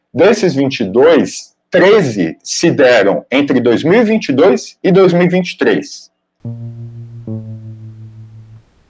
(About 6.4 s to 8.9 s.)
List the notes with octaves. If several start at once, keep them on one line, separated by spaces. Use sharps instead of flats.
A#2
A2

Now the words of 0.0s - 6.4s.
Desses 22, 13 se deram entre 2022 e 2023.